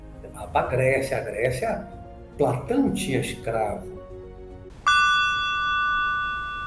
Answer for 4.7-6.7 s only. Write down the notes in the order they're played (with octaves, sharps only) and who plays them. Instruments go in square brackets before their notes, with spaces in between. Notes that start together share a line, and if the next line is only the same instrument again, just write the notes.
[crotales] D6 F#6